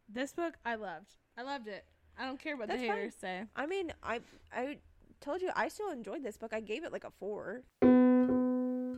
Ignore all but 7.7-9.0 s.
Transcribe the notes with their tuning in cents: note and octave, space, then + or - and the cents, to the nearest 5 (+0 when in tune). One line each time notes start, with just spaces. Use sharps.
B3 +30
B3 +35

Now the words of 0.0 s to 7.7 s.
This book I loved. I loved it. I don't care what That's the fine. haters say. I mean, I I told you I still enjoyed this book. I gave it like a four.